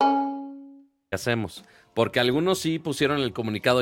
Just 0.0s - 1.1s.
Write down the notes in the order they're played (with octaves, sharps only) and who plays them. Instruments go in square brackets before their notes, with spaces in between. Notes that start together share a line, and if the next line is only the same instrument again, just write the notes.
[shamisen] C#4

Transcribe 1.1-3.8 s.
hacemos? Porque algunos sí pusieron el comunicado